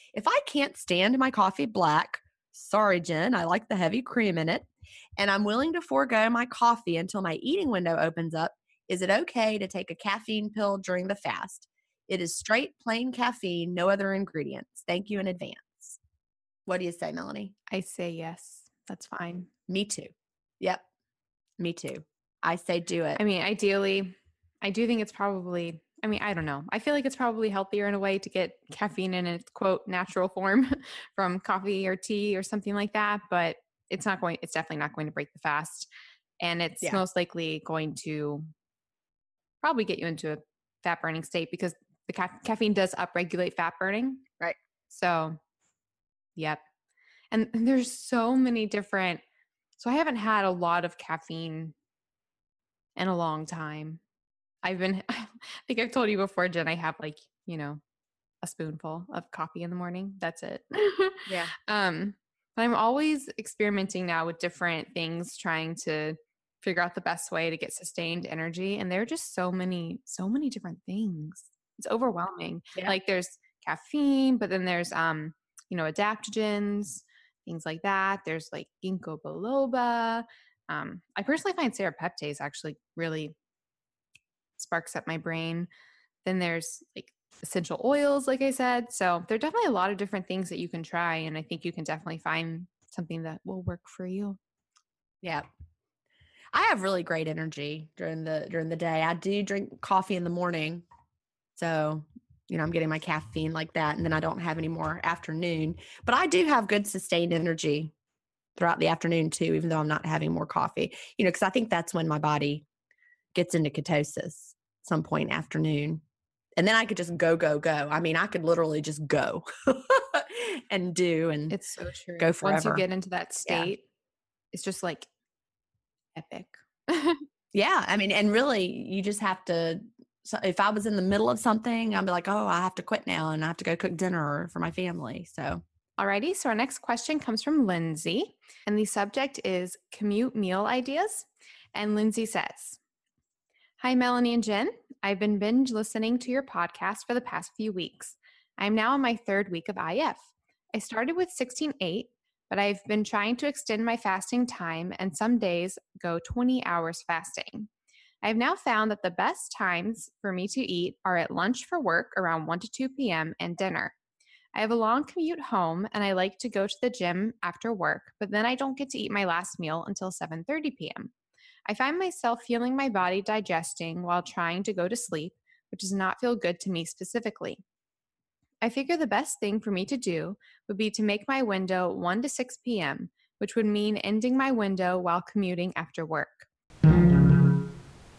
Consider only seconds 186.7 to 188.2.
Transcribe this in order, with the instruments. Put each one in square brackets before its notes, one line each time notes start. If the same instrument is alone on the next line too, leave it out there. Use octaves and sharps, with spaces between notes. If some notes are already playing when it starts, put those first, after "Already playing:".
[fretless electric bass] D#3
C#2 F3
C#3
C#3